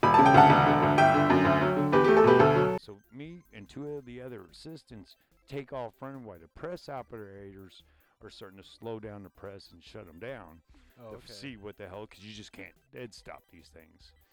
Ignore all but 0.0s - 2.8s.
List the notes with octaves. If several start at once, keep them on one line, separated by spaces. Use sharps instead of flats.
E1 B5
C#3 A5
G5
D2 F#5 A5
E1
D3
D2
G1 E5 G5
D3
F#2
D2
F#3
D3
E2 G4 B4
A3 G4
A4
B2 G4 B4
D2 A4
F#3